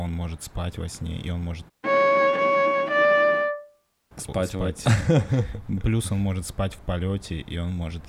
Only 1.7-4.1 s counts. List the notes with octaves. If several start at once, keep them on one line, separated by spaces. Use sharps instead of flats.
C#5
C#5
D5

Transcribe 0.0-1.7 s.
он может спать во сне, и он может